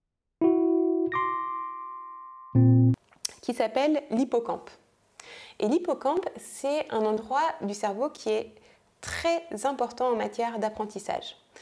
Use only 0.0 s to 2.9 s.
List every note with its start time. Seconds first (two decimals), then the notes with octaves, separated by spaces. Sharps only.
0.42 E4 F#4
1.12 C6 D6 A#6
2.55 A#2 C4